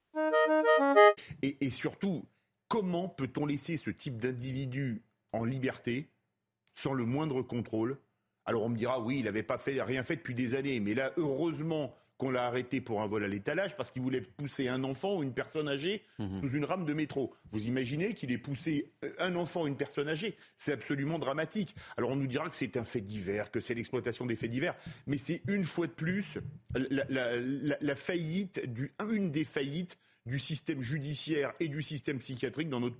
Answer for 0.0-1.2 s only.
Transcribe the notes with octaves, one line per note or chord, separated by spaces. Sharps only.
D#4
A#4 D#5
D#4
A#4 D#5
C#4
G#4 D#5